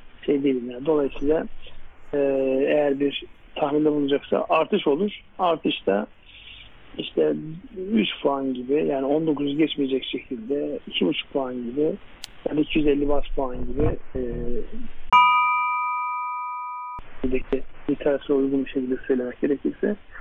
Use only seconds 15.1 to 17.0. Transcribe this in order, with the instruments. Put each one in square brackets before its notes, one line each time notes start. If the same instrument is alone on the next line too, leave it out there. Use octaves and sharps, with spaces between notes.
[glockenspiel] B5 D#6 D7